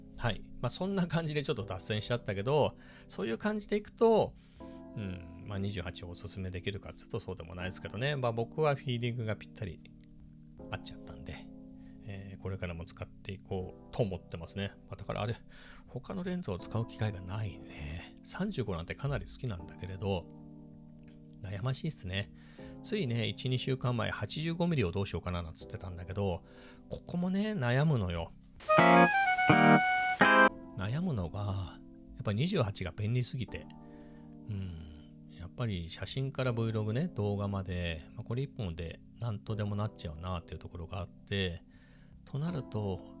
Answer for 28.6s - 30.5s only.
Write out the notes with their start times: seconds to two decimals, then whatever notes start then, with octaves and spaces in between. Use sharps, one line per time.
28.69 D#5
28.78 F3 A#3 C#4 E5
28.96 G#5
29.13 G5
29.26 F#5
29.38 F#5
29.50 D#3 G3 A#3
30.21 G#3 C4 E4 G4 C5 G#5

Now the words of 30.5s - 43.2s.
悩むのが、やっぱ28が便利すぎて、うん、やっぱり写真から Vlog ね、動画まで、まあ、これ1本で何とでもなっちゃうなっていうところがあって、となると、